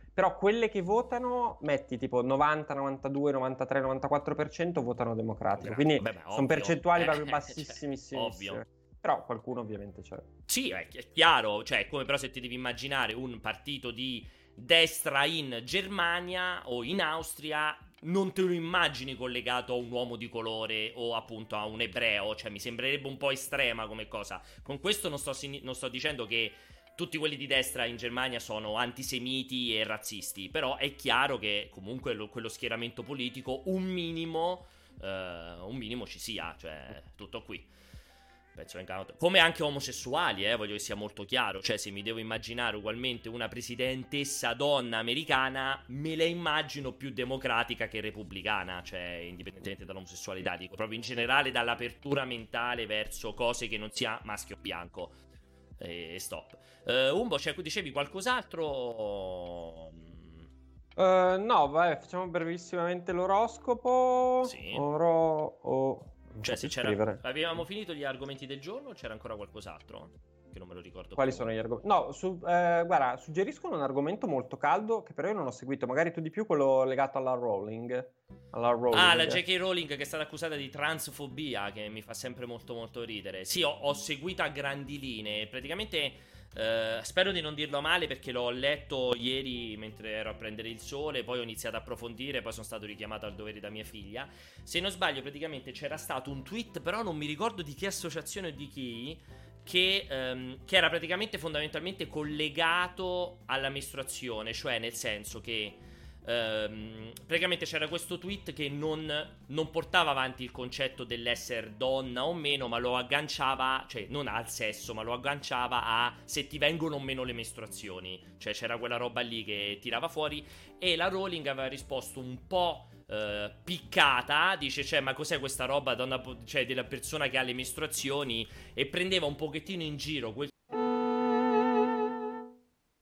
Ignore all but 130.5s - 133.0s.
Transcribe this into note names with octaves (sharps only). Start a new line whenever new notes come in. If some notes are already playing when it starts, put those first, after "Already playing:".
B3 A4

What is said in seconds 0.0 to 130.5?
Però quelle che votano, metti tipo 90, 92, 93, 94% votano democratico. Quindi Vabbè, ma sono percentuali Eh, proprio cioè, bassissimissime. ovvio. Però qualcuno ovviamente c'è. Sì, è chi- è chiaro, cioè, come però se ti devi immaginare un partito di destra in Germania o in Austria, non te lo immagini collegato a un uomo di colore o appunto a un ebreo, cioè mi sembrerebbe un po' estrema come cosa. Con questo non sto, non sto dicendo che tutti quelli di destra in Germania sono antisemiti e razzisti, però è chiaro che comunque lo- quello schieramento politico un minimo, eh, un minimo ci sia, cioè tutto qui. Penso venga notato. Come anche omosessuali, eh, voglio che sia molto chiaro. Cioè, se mi devo immaginare ugualmente una presidentessa donna americana, me la immagino più democratica che repubblicana, cioè, indipendentemente dall'omosessualità, dico proprio in generale dall'apertura mentale verso cose che non sia maschio o bianco. E stop. Eh, Umbo, cioè, dicevi qualcos'altro? Eh, no, vabbè, facciamo brevissimamente l'oroscopo. Sì. Oro... o- non Cioè, se c'era. Avevamo finito gli argomenti del giorno o c'era ancora qualcos'altro? Che non me lo ricordo Quali più. sono gli argomenti? No, su- eh, guarda, suggeriscono un argomento molto caldo che però io non ho seguito, magari tu di più quello legato alla Rowling. Alla Rowling. Ah, la J.K. Rowling che è stata accusata di transfobia, che mi fa sempre molto molto ridere. Sì, ho, ho seguito a grandi linee. Praticamente Uh, spero di non dirlo male perché l'ho letto ieri mentre ero a prendere il sole, poi ho iniziato a approfondire, poi sono stato richiamato al dovere da mia figlia. Se non sbaglio, praticamente c'era stato un tweet, però non mi ricordo di che associazione o di chi, che, um, che era praticamente fondamentalmente collegato alla mestruazione, cioè nel senso che Ehm, praticamente c'era questo tweet che non, non, portava avanti il concetto dell'essere donna o meno, ma lo agganciava, cioè non al sesso, ma lo agganciava a se ti vengono o meno le mestruazioni. Cioè c'era quella roba lì che tirava fuori e la Rowling aveva risposto un po' Uh, piccata, dice, cioè, ma cos'è questa roba donna, cioè, della persona che ha le mestruazioni e prendeva un pochettino in giro quel